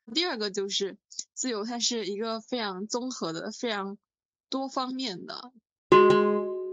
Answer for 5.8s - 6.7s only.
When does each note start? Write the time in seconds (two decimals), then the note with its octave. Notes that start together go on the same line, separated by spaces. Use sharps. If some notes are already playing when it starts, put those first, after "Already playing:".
5.92 G#3 F#4
6.10 G#3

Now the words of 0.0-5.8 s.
第二个就是自由它是一个非常综合的、非常多方面的，